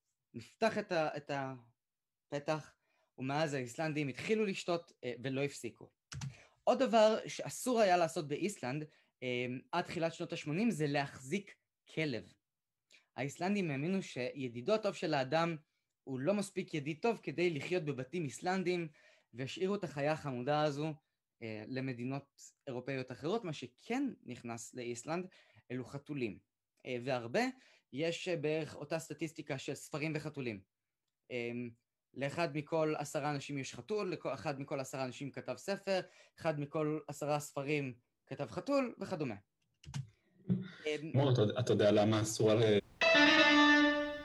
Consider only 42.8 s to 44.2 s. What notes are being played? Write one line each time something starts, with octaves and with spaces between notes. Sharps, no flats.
E5
D4
D#4
D4